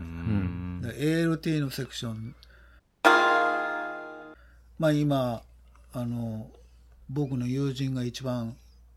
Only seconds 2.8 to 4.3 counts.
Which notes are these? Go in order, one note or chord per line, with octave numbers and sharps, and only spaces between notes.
D#3 A#3 F4 G#4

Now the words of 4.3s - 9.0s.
まあ今、あの、僕の友人が一番